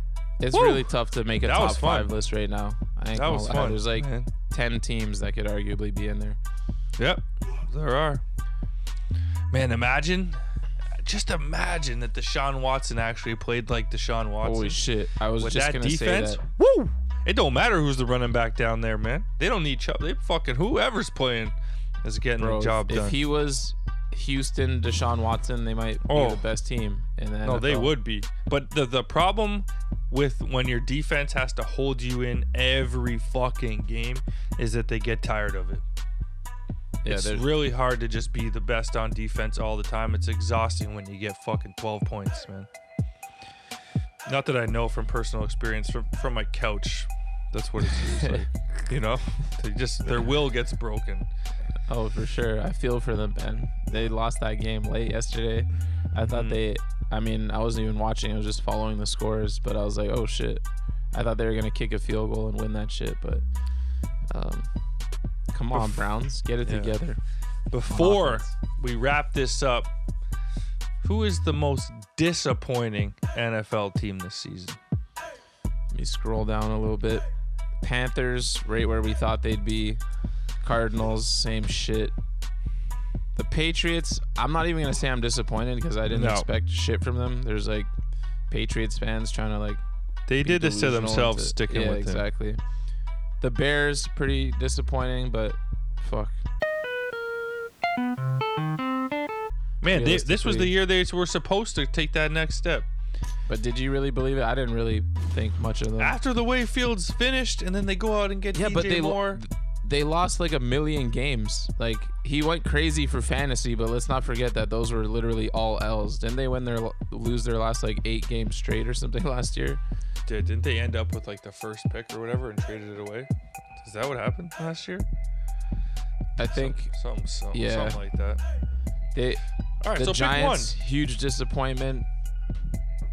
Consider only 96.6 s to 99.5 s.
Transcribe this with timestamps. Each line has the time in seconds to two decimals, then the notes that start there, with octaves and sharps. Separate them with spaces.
96.62 D#5
96.84 B4
97.13 A#4
97.84 F5
97.97 B3
98.17 C3
98.41 A4
98.57 D#3
98.79 C4
99.12 D4
99.29 A4